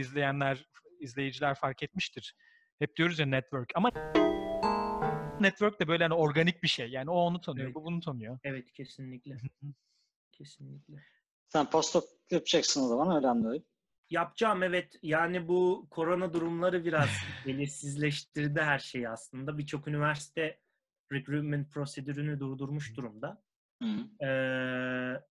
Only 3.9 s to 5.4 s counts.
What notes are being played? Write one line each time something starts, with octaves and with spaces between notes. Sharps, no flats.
D#3
G3 D#4 F4 G#4 D5 E5
G#3 A#3 E4 A5
D3 D#3 A3 B3